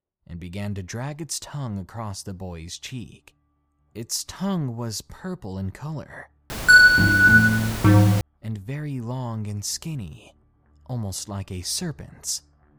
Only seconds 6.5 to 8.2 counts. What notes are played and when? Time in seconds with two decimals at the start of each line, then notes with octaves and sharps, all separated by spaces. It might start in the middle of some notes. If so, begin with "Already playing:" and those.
6.69 F#6
6.98 G2 E4
7.27 F2 A2
7.84 G#2 F#3 G3